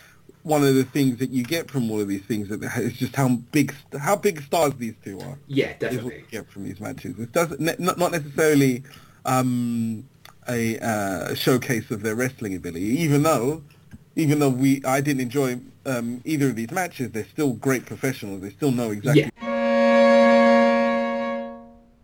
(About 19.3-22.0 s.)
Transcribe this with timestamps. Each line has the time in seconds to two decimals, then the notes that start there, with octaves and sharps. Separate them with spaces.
19.41 A#3 C#5